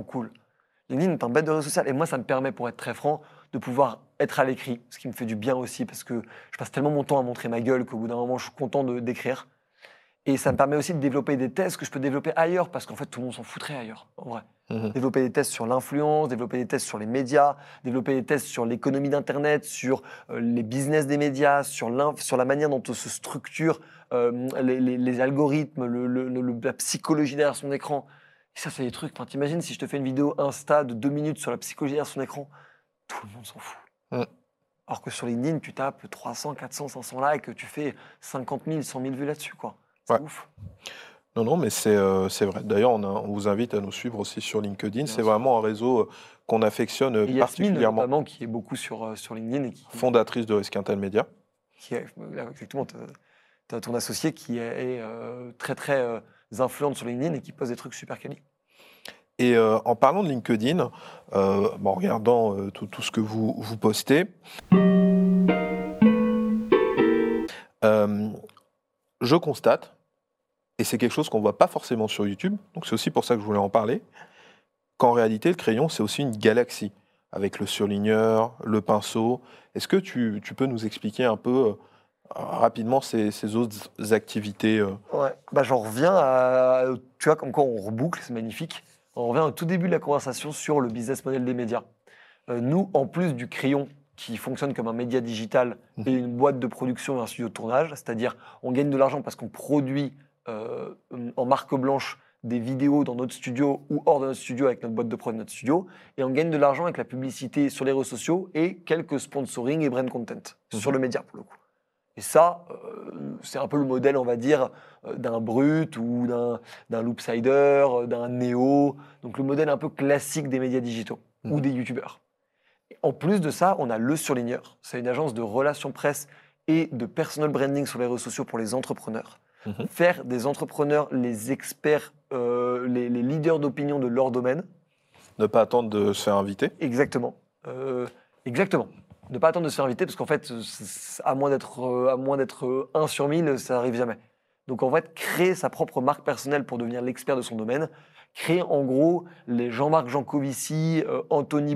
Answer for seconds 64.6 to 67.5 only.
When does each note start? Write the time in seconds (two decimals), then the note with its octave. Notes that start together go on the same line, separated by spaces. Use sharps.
64.72 F#3 G4 D#5
65.48 D#4 A#4 D#5 F5
66.02 A3 B4
66.72 F#4 G4 A4 B4
66.97 A#3 E4 G4 A4 A#4